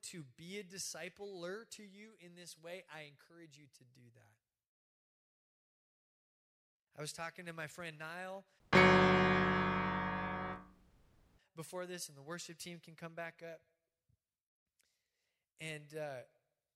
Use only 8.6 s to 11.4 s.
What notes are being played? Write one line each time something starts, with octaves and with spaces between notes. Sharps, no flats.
G1 F#3 C#7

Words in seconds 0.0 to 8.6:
to be a discipler to you in this way, I encourage you to do that. I was talking to my friend Niall